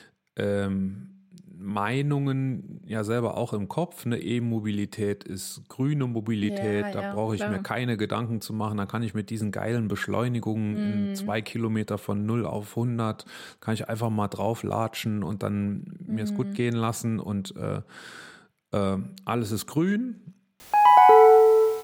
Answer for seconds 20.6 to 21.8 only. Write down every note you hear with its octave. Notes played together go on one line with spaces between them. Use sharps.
G#5
B5
F#5
A4